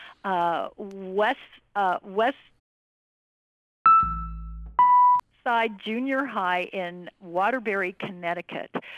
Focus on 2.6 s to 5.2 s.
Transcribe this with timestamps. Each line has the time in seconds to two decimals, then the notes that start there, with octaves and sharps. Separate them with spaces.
3.86 E6
4.03 A1
4.79 B5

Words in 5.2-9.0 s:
Side Junior High in Waterbury, Connecticut,